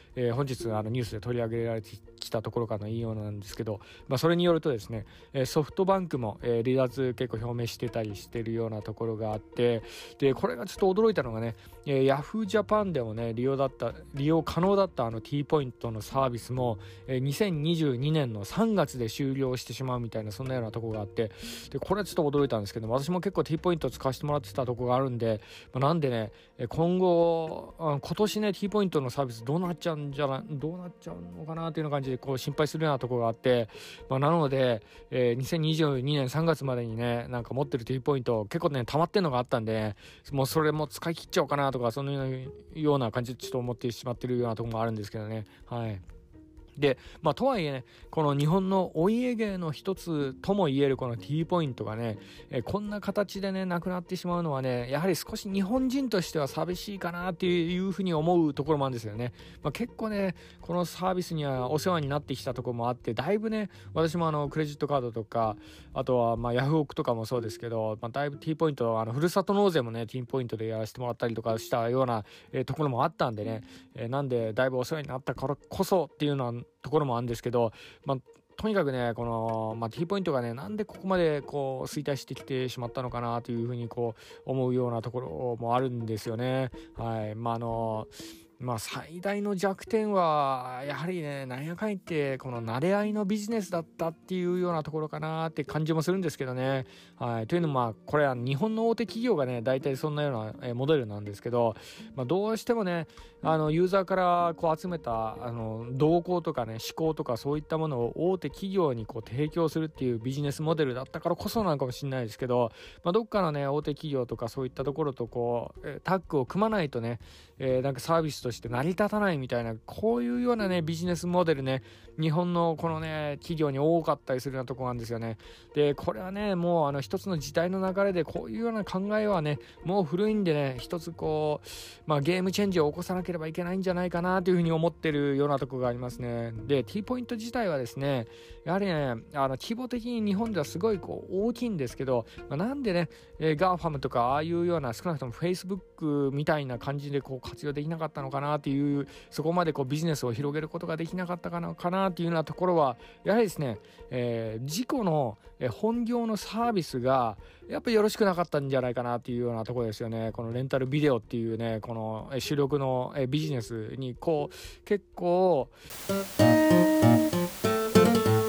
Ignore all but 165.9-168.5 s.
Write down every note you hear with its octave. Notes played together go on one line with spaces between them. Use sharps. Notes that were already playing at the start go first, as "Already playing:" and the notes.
G3
A#2 D#4
F3
A#2
F3
A2 A3
F3 A3
A#3
A3
A2